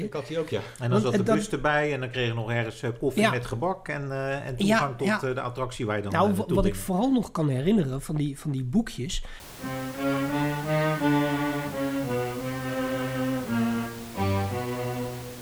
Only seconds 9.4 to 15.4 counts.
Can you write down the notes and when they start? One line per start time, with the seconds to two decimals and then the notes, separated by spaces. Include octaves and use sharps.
9.61 C3 C4
9.95 C#3 C#4
10.31 D3 D4
10.66 D#3 D#4
11.01 D3 D4
11.71 C#3 C#4
12.07 B2 B3
12.42 C3 C4
13.46 A#2 A#3
14.17 G2 G3
14.52 B2 B3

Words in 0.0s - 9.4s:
ik had die ook, ja. En dan Want zat de het dan- bus erbij en dan kreeg je nog ergens eh, koffie Ja. met gebak en, eh, en Ja, toegang tot ja. eh, de attractie waar je dan Nou, eh, wat ik vooral nog kan herinneren van die, van die boekjes,